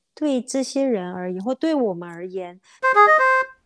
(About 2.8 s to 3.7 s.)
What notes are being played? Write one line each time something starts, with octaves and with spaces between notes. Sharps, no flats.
C5
G#4
D#5
C5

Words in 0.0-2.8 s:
对这些人而言，或对我们而言，